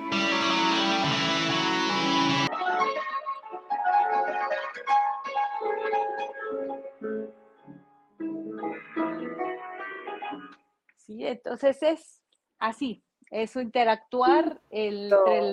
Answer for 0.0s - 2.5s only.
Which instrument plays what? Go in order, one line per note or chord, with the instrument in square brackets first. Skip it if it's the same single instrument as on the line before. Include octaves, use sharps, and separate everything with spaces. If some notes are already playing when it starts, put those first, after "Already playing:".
Already playing: [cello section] A3 C#4 E4
[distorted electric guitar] G3
F#3
G3
F#3
G3
D3
E3
F#3
[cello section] C#3 G3 C#4 E4 G4 [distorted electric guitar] E3
[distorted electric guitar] E3